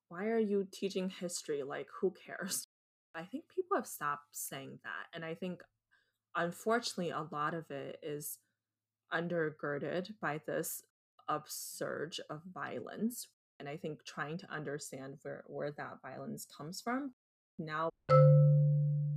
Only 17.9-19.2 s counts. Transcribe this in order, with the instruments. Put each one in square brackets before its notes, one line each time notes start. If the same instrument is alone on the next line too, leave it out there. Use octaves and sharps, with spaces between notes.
[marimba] D3 C5 E6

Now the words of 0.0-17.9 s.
why are you teaching history? Like, who cares? I think people have stopped saying that. And I think, unfortunately, a lot of it is undergirded by this upsurge of violence. And I think trying to understand where, where that violence comes from, now